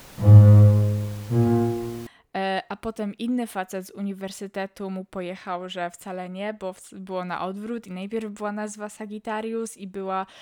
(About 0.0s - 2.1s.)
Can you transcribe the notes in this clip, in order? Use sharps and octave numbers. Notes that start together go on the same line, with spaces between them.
G#2
A#2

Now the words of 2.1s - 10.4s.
e, a potem inny facet z uniwersytetu mu pojechał, że wcale nie, bo było na odwrót i najpierw była nazwa Sagittarius i była